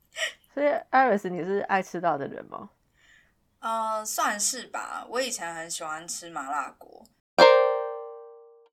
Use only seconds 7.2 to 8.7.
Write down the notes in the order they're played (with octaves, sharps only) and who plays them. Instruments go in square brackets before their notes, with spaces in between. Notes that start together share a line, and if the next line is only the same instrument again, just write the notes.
[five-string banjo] A#4 C5 D5 G5